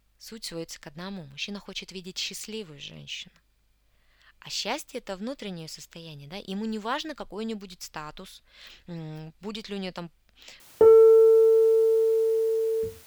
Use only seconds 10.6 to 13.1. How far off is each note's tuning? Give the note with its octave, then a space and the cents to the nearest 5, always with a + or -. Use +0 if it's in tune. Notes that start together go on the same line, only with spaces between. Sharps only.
A4 +30